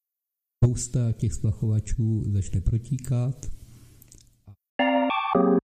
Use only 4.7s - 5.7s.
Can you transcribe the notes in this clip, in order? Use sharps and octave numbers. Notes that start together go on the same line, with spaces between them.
C4 D5 F5 A#5
G5 A5 C#6 D6
F#3 A#3 C4 G4 G#4